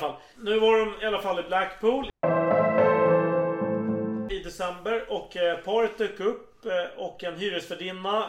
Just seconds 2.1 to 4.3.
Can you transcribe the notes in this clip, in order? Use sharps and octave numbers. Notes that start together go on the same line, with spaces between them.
E3 C5 E5
A2 C5 E5
E3 A4 C5
E3
E3
A2
A2